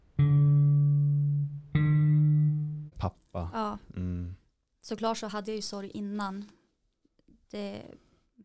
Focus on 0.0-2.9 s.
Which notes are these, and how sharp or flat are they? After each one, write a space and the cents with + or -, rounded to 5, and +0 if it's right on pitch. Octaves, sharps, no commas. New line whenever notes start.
D3 -30
D3 +45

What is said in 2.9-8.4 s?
pappa. ja, Mm. såklart så hade jag ju sorg innan. Det,